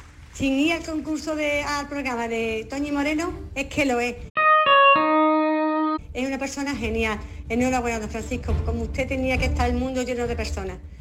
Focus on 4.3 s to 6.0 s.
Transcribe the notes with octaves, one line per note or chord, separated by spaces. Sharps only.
D#5
C#5
D#4